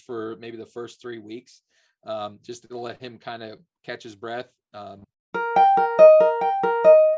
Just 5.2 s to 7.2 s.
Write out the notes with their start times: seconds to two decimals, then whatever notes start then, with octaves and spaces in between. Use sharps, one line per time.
5.34 A#4
5.56 G5
5.77 A#4
5.99 D#5
6.20 A#4
6.41 G5
6.63 A#4
6.85 D#5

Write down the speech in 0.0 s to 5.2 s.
for maybe the first three weeks, um, just to let him kind of catch his breath. Um,